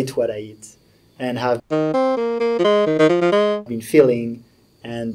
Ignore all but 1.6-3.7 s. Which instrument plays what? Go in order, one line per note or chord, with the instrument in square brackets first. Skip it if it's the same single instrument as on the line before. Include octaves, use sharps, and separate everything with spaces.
[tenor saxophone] D#3
C4
A#3
A#3
F3
G#3
D#3
D#3
F3
F3
G#3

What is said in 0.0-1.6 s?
eat what I eat and have